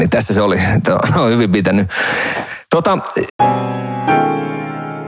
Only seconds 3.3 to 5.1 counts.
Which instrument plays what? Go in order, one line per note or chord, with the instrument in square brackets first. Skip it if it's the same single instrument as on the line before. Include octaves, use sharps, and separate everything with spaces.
[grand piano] B2 G3 C4 [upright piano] G#5
[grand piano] D#3 G#3 C#4 F4 A4 [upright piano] G5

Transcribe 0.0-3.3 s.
niin tässä se oli. Tämä on hyvin pitänyt. Tota,